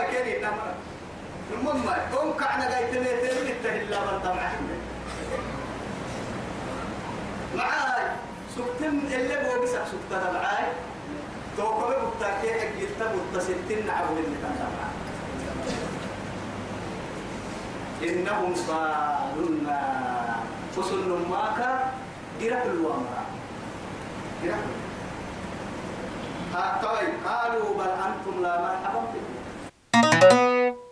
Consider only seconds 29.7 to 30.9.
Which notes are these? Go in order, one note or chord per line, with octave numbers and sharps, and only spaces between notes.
A#3
D#4
E3
F#3
B3